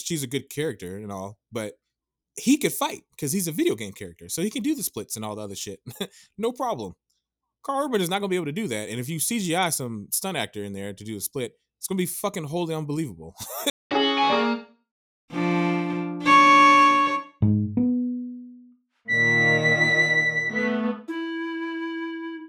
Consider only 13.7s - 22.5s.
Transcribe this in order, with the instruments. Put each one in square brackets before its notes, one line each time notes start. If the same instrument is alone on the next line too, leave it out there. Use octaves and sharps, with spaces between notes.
[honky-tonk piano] C#4 E4 G#4 [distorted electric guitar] F#4
[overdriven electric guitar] B3 G#5
[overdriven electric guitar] A#3 [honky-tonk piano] G#4 D5
[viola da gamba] F3 D4
D4 C#5
[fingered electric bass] G#2
B3
[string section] A#2 D#3 [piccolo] B6
[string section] A3 B3
[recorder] E4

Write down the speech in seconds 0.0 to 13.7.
she's a good character and all but he could fight because he's a video game character so he can do the splits and all the other shit no problem karl urban is not going to be able to do that and if you cgi some stunt actor in there to do a split it's going to be fucking wholly unbelievable